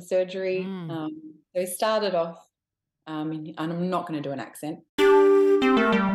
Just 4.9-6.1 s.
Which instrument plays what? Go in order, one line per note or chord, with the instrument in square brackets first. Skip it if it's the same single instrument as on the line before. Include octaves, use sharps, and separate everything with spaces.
[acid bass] D4 [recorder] G4
[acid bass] C4 [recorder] G4
[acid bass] A3 [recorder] A#4
[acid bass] G3